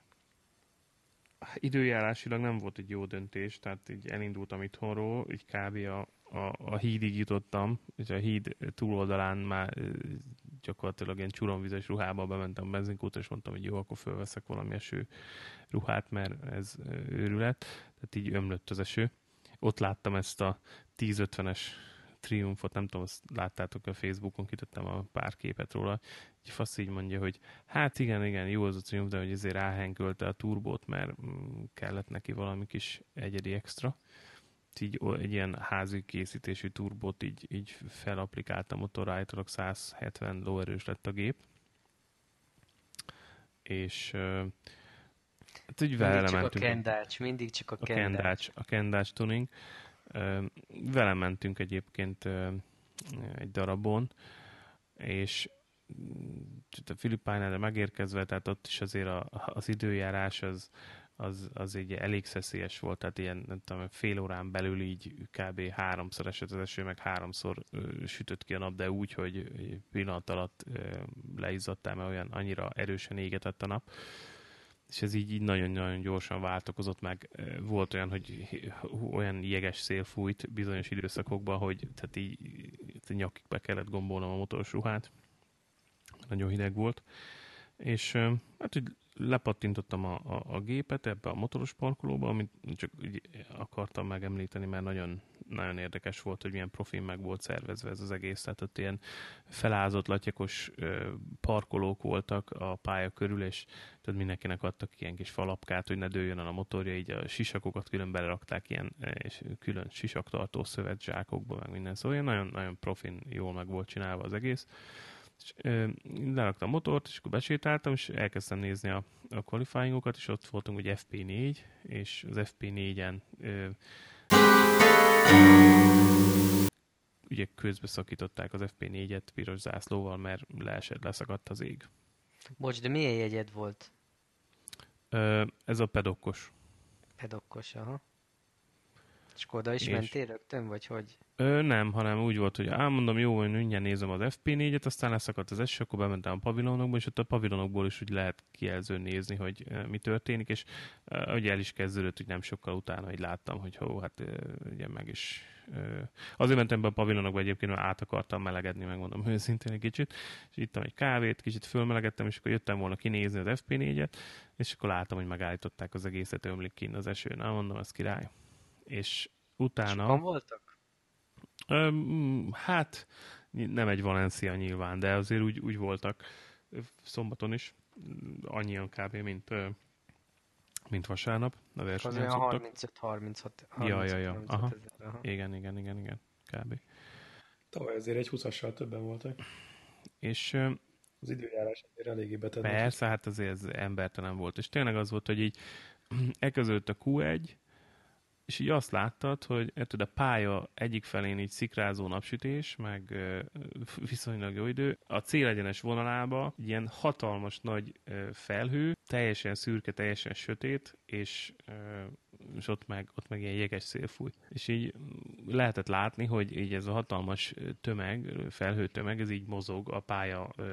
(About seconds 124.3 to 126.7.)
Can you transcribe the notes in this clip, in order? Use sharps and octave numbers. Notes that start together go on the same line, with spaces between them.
G#3 C4 G4 G#4 B4
A4 B4 C#5 D#5 F5
G2 F#3 A#4 F#5